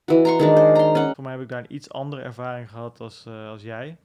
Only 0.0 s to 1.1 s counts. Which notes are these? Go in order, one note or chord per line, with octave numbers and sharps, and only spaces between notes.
E3 F#4
A#5 C6 C#6
D#3 G#3 D4
C5
A#5 C6
C#4 F#5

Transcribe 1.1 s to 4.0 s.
Voor mij heb ik daar een iets andere ervaring gehad als, eh, als jij.